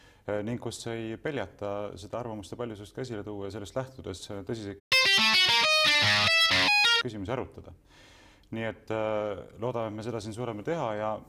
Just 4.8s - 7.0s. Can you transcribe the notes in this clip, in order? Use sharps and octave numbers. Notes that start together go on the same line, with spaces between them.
C5
G4
A3
F#4
A#3
D#5
D4
G#2
E5
F#2
G#5
A#4